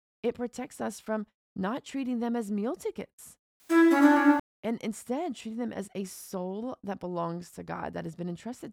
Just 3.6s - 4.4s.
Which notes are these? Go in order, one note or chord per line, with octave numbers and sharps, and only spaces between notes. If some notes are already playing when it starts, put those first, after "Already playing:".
E4
C#4
D4
C#4
D4